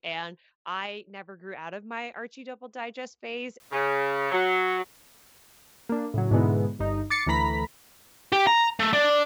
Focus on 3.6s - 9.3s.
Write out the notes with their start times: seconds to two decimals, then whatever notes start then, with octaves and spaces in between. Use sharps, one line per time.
3.71 C#3
4.32 F#3
5.89 A#3 D4
6.14 A2 C#3 F#3
6.31 G#2 B2 D3 G#3 B3 E4
6.79 G1 G2 D#4
7.10 D6 A6 C7 C#7
7.27 D2 E3 A3 A#5 B5 B6
8.32 G4
8.47 A#5
8.80 A3
8.93 D4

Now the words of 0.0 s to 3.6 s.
And I never grew out of my Archie Double Digest phase.